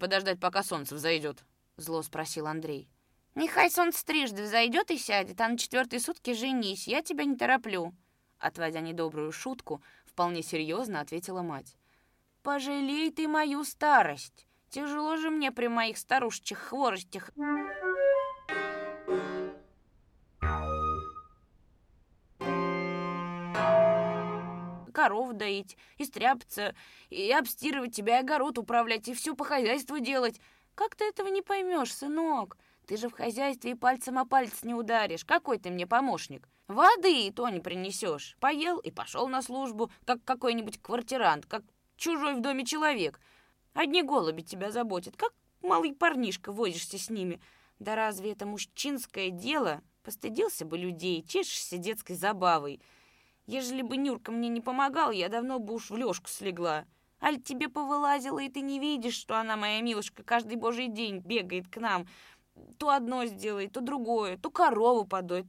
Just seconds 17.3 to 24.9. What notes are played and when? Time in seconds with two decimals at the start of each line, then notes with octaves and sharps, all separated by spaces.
17.37 D4
17.53 G4
17.66 D5
17.80 F#4
17.93 C#5
18.14 C6
18.49 F3 G#3 D4 D#4 G4 G5
19.08 D3 D#3 F#3 C4 D4 F#4 A4
20.42 D#2 D#6
22.41 F3 C#4 F4 G4 C6
23.55 A#2 C#3 F#3 G#4 E5